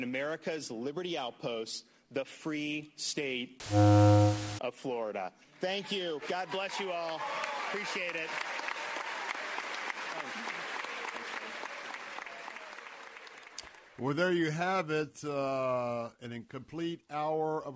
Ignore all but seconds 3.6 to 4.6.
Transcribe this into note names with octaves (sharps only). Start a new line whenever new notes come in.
G#2